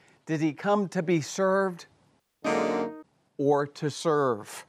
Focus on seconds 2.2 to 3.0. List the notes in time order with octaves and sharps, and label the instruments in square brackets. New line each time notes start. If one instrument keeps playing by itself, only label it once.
[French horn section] F#2 A#3 [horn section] D3 G#3 [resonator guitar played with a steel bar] D#4 A#4 D#5